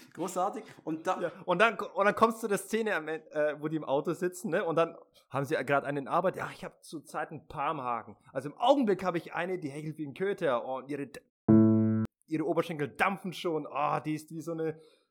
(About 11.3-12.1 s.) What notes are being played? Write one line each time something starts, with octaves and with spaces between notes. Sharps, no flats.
A2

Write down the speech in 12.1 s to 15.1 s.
ihre Oberschenkel dampfen schon. Oh, die ist wie so eine